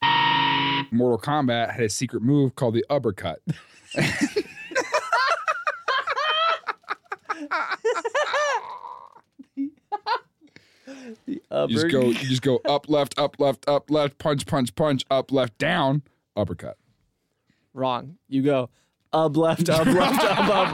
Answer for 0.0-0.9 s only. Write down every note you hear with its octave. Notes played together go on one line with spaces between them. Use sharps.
C#3 E3 A#5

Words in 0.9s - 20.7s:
Mortal Kombat, had a secret move called the uppercut. You just go, you just go up, left, up, left, up, left, punch, punch, punch, up, left, down, uppercut. Wrong. You go up, left, up, left, up, up,